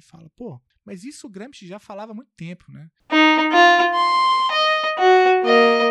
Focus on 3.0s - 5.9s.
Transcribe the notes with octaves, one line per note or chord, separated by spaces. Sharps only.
D#4
F4
C6
D#5
F#4
A#3 D#5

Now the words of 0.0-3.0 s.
Fala, pô, mas isso o Gramsci já falava há muito tempo, né?